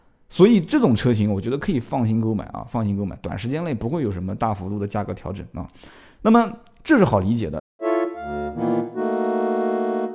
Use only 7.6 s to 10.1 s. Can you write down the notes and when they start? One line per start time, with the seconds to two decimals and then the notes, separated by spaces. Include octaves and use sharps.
7.82 E4 F4 A4 C#5 E5
8.15 D2 F5
8.54 A#2 D#3 E3 A#3 B3
8.95 A3 A#3 D#4 F#4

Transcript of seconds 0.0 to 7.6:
所以这种车型我觉得可以放心购买啊，放心购买，短时间内不会有什么大幅度的价格调整啊。那么这是好理解的。